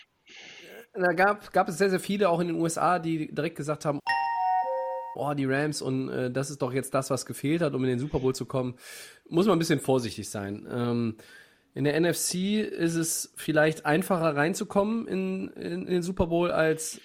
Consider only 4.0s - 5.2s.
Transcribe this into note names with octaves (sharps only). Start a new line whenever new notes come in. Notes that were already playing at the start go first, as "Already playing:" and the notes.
G5 A#5 A#6
F#5
C5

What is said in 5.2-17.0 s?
oh, die Rams und äh, das ist doch jetzt das, was gefehlt hat, um in den Super Bowl zu kommen. Muss man ein bisschen vorsichtig sein. Ähm, in der NFC ist es vielleicht einfacher reinzukommen in, in, in den Super Bowl als